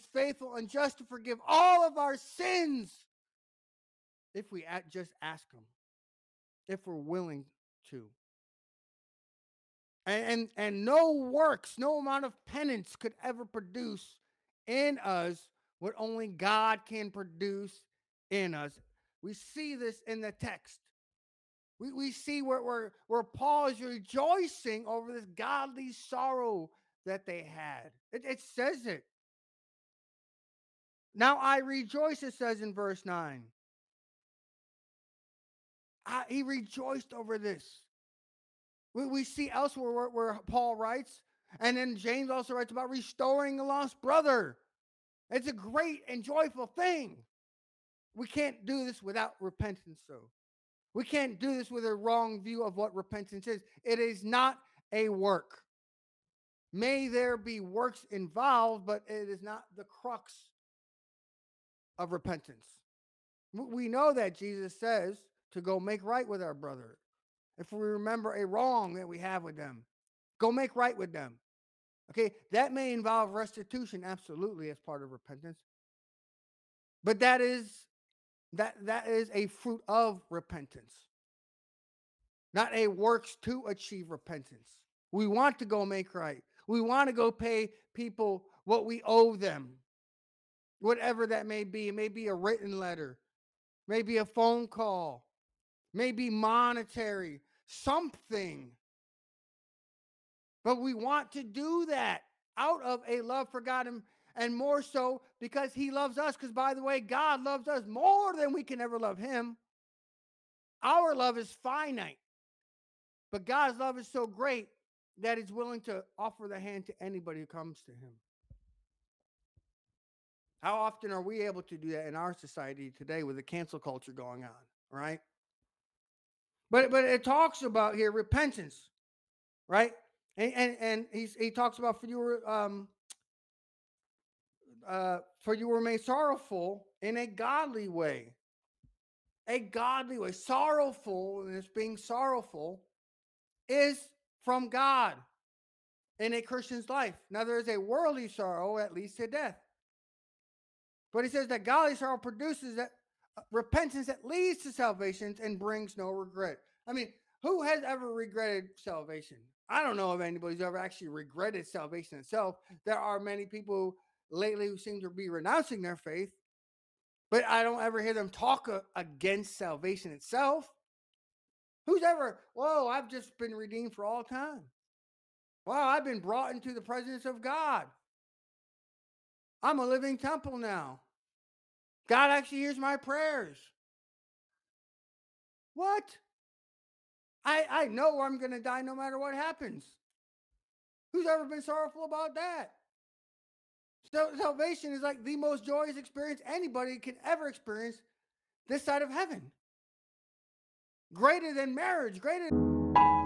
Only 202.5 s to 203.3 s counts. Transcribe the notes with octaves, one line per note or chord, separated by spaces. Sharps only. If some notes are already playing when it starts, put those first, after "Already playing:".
Already playing: E2 D#3 G#3 B3
G#5 B5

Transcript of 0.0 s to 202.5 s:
faithful and just to forgive all of our sins if we just ask Him, if we're willing to. And, and, and no works, no amount of penance could ever produce in us what only God can produce in us. We see this in the text. We, we see where, where, where Paul is rejoicing over this godly sorrow that they had. It, it says it. Now I rejoice, it says in verse 9. I, he rejoiced over this. We, we see elsewhere where, where Paul writes, and then James also writes about restoring a lost brother. It's a great and joyful thing. We can't do this without repentance, though. We can't do this with a wrong view of what repentance is. It is not a work. May there be works involved, but it is not the crux of repentance. We know that Jesus says to go make right with our brother. If we remember a wrong that we have with them, go make right with them. Okay, that may involve restitution, absolutely, as part of repentance. But that is that that is a fruit of repentance, not a works to achieve repentance. We want to go make right. We want to go pay people what we owe them, whatever that may be. It may be a written letter, maybe a phone call, maybe monetary, something. But we want to do that out of a love for God and, and more so because He loves us. Because, by the way, God loves us more than we can ever love Him. Our love is finite, but God's love is so great that He's willing to offer the hand to anybody who comes to Him. How often are we able to do that in our society today with the cancel culture going on, right? But but it talks about here repentance, right? And and, and he's, he talks about for you were um uh for you were made sorrowful in a godly way. A godly way. Sorrowful, and it's being sorrowful is from God in a Christian's life. Now there is a worldly sorrow at least to death. But he says that godly sorrow produces that uh, repentance that leads to salvation and brings no regret. I mean, who has ever regretted salvation? I don't know if anybody's ever actually regretted salvation itself. There are many people lately who seem to be renouncing their faith, but I don't ever hear them talk against salvation itself. Who's ever, whoa, I've just been redeemed for all time. Wow, I've been brought into the presence of God. I'm a living temple now. God actually hears my prayers. What? I, I know I'm going to die no matter what happens. Who's ever been sorrowful about that? So salvation is like the most joyous experience anybody can ever experience this side of heaven. Greater than marriage, greater